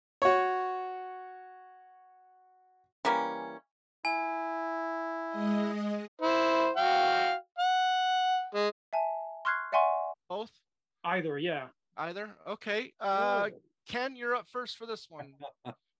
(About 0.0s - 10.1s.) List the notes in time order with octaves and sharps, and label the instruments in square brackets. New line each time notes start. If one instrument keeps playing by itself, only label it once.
[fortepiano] F#4 C#5
[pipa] E3 G3 A#3 C#4
[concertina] E4 [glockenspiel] G#5
[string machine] G#3 D#5
[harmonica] E4 C5
F#4 F5 G5
F#5
G#3
[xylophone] E5 G#5 A5
C6 C#6 F6 F#6 G#6 C7
D5 E5 F#5 G#5 C6 C#6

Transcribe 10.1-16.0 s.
Both? Either, yeah. Either? Okay. Uh, Oh. Ken, you're up first for this one.